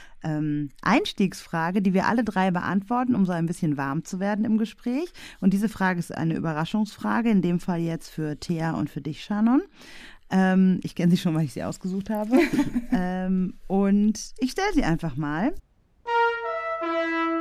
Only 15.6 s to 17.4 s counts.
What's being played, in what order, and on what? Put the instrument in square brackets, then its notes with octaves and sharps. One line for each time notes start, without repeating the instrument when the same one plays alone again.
[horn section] A#4
E5
E4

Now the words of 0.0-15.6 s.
ähm, Einstiegsfrage, die wir alle drei beantworten, um so ein bisschen warm zu werden im Gespräch. Und diese Frage ist eine Überraschungsfrage, in dem Fall jetzt für Thea und für dich, Shannon. Ähm, ich kenne sie schon, weil ich sie ausgesucht habe. ähm, und ich stelle sie einfach mal.